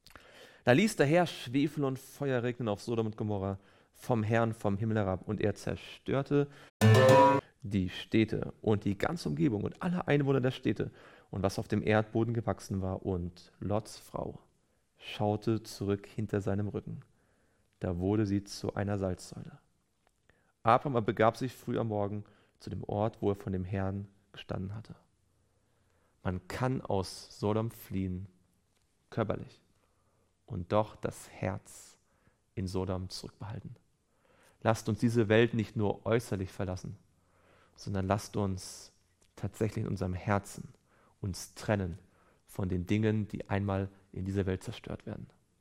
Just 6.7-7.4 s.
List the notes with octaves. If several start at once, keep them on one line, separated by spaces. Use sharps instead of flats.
A2
C3
C#3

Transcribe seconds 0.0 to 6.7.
Da ließ der Herr Schwefel und Feuer regnen auf Sodom und Gomorra vom Herrn vom Himmel herab und er zerstörte